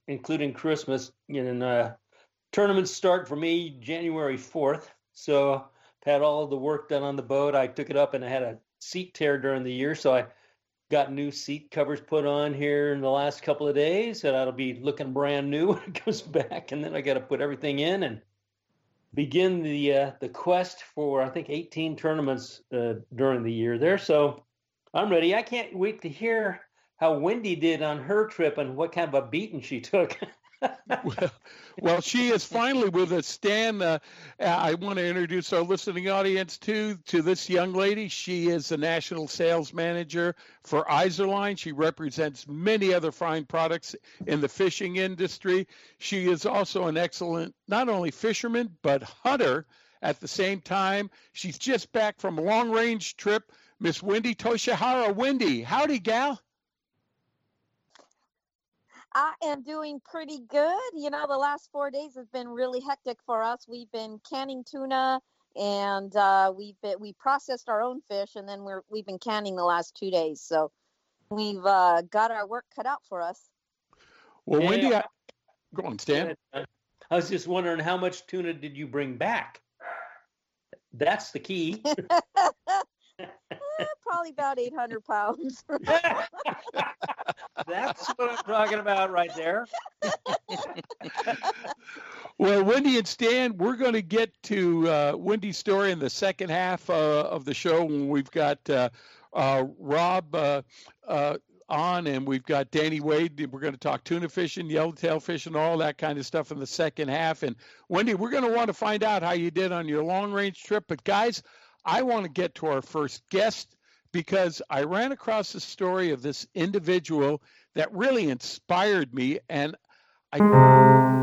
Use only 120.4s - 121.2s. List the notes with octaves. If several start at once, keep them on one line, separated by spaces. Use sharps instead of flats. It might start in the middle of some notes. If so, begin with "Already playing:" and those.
Already playing: G#3
C3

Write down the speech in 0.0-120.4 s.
including Christmas. And uh, tournaments start for me January 4th. So had all the work done on the boat. I took it up and I had a seat tear during the year, so I got new seat covers put on here in the last couple of days, and that'll be looking brand new when it comes back. And then I got to put everything in and begin the uh, the quest for I think 18 tournaments uh, during the year there. So I'm ready. I can't wait to hear how Wendy did on her trip and what kind of a beating she took. Well, well, she is finally with us. Stan, uh, I want to introduce our listening audience to to this young lady. She is the national sales manager for Izorline. She represents many other fine products in the fishing industry. She is also an excellent not only fisherman but hunter at the same time. She's just back from a long range trip. Miss Wendy Toshihara. Wendy, howdy, gal. I am doing pretty good. You know, the last four days have been really hectic for us. We've been canning tuna, and uh, we've been, we processed our own fish, and then we're we've been canning the last two days. So we've uh, got our work cut out for us. Well, yeah. Wendy, I, go on, Stan. I was just wondering how much tuna did you bring back? That's the key. eh, probably about 800 pounds. That's what I'm talking about right there. Well, Wendy and Stan, we're going to get to uh, Wendy's story in the second half uh, of the show when we've got uh, uh Rob uh, uh, on and we've got Danny Wade. We're going to talk tuna fishing, yellowtail fishing, all that kind of stuff in the second half. And Wendy, we're going to want to find out how you did on your long range trip. But guys, I want to get to our first guest because I ran across the story of this individual that really inspired me. And I